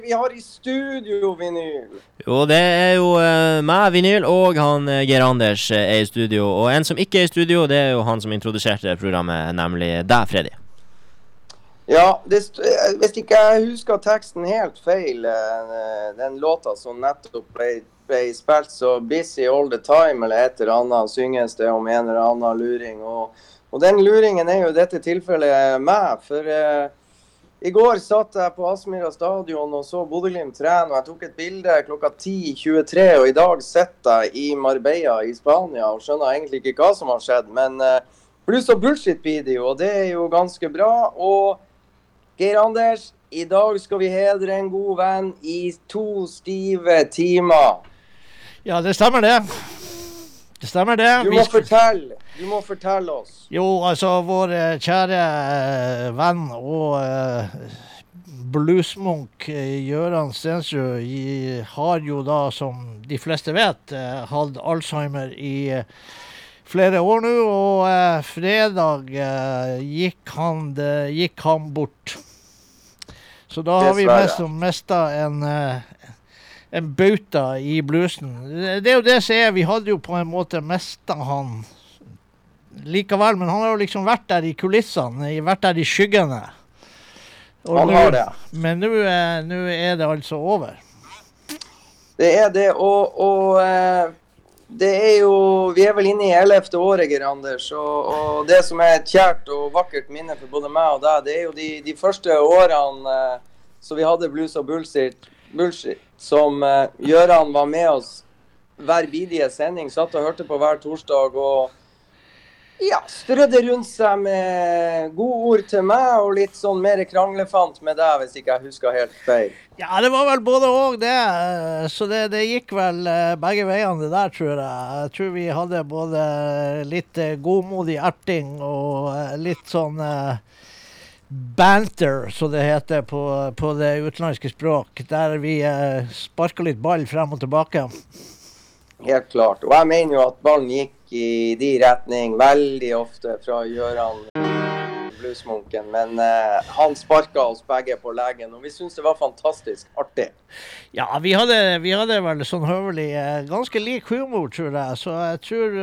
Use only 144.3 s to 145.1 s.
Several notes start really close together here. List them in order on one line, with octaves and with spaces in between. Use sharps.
D#3 G3 F#4 D#4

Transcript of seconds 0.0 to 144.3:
vi har i studio, Vinyl? Jo, det er jo uh, meg, Vinyl, og han eh, Geir Anders er i studio. Og en som ikke er i studio, det er jo han som introduserte programmet, nemlig deg, Freddy. Ja, det, st- hvis ikke jeg husker teksten helt feil, den låta som nettopp ble, ble spilt så 'Busy All The Time' eller et eller annet, synges det om en eller annen luring. Og, og den luringen er jo i dette tilfellet meg. For eh, i går satt jeg på Aspmyra stadion og så Bodø-Glimt trene, og jeg tok et bilde klokka 10.23. Og i dag sitter jeg i Marbella i Spania og skjønner egentlig ikke hva som har skjedd. Men eh, pluss og bullshit blir det jo, og det er jo ganske bra. og Geir Anders, i dag skal vi hedre en god venn i to stive timer. Ja, det stemmer det. Det stemmer det. Du må fortelle, du må fortelle oss. Jo, altså vår eh, kjære eh, venn og uh, bluesmunk Gøran Stensrud har jo da, som de fleste vet, hatt Alzheimer i flere år nå. Og eh, fredag eh, gikk, han, det, gikk han bort. Så da har vi mest mista en en bauta i bluesen. Det er jo det som er, vi hadde jo på en måte mista han likevel, men han har jo liksom vært der i kulissene, vært der i skyggene. Og Han har det. Men nå er, er det altså over. Det er det, og, og eh, det er jo Vi er vel inne i ellevte året, Geir Anders. Og, og det som er et kjært og vakkert minne for både meg og deg, det er jo de, de første årene eh, så vi hadde blues og bullshit, bullshit som eh, Gjøran var med oss hver bidige sending. Satt og hørte på hver torsdag. og ja, strødde rundt seg med godord til meg og litt sånn mer kranglefant med deg, hvis ikke jeg husker helt feil. Ja, det var vel både og, det. Så det, det gikk vel eh, begge veiene, det der, tror jeg. Jeg tror vi hadde både litt eh, godmodig erting og eh, litt sånn eh, banter, som det heter på, på det utenlandske språk. Der vi eh, sparker litt ball frem og tilbake. Helt klart. Og jeg mener jo at ballen gikk i de retning veldig ofte fra Gøran